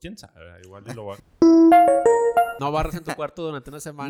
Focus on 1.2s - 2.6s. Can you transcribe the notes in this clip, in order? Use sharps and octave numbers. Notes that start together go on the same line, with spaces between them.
E4
F5
C#5
A#4
F5